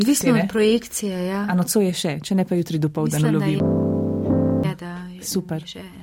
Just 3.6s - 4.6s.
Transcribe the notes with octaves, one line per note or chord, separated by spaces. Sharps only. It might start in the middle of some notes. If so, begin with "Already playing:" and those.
Already playing: G2 E3 A3 C4
G2 E3 A3 C4